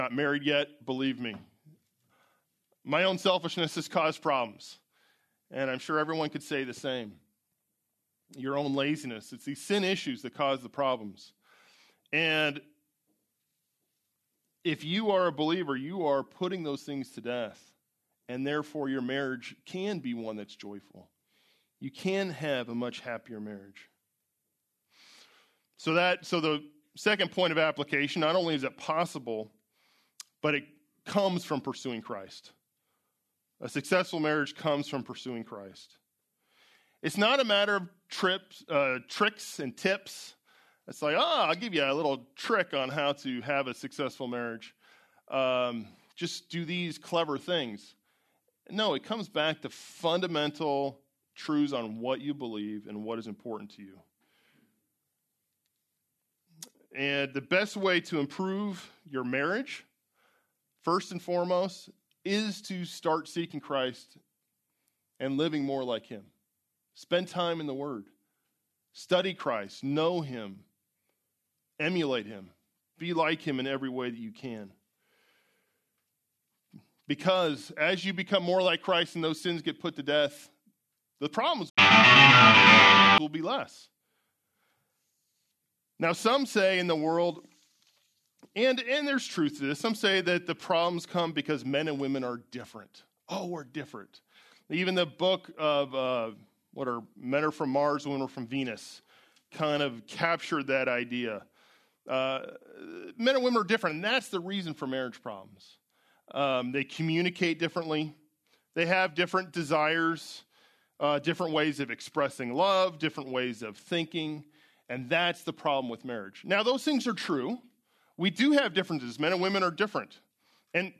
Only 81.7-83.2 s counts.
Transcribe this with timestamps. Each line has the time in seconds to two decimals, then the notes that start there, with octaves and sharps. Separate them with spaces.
81.78 G2
81.91 A2
82.03 B2
82.16 C#3
82.29 B2
82.41 A2
82.54 G2
82.66 A2
82.78 G2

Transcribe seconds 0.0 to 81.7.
not married yet, believe me. My own selfishness has caused problems. And I'm sure everyone could say the same. Your own laziness. It's these sin issues that cause the problems. And if you are a believer, you are putting those things to death. And therefore, your marriage can be one that's joyful you can have a much happier marriage. So that so the second point of application, not only is it possible, but it comes from pursuing Christ. A successful marriage comes from pursuing Christ. It's not a matter of trips, uh, tricks and tips. It's like, oh, I'll give you a little trick on how to have a successful marriage. Um, just do these clever things. No, it comes back to fundamental truths on what you believe and what is important to you. And the best way to improve your marriage, first and foremost, is to start seeking Christ and living more like Him. Spend time in the Word. Study Christ. Know Him. Emulate Him. Be like Him in every way that you can. Because as you become more like Christ and those sins get put to death, the problems